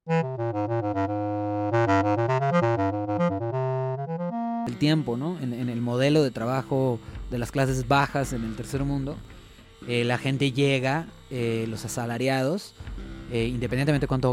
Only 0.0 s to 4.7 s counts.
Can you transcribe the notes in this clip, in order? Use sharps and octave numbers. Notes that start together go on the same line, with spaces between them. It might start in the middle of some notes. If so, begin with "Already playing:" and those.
E3
C3
A#2
G#2
A#2
G#2
G2
G#2
A#2
G2
G#2
A#2
C3
C#3
F3
A#2
G2
G#2
G#2
F3
G2
A#2
C3
C#3
E3
F3
A#3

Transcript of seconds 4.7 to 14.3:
el tiempo, ¿no? En, el modelo de trabajo de las clases bajas en el tercer mundo, eh, la gente llega, eh, los asalariados, eh, independientemente de cuánto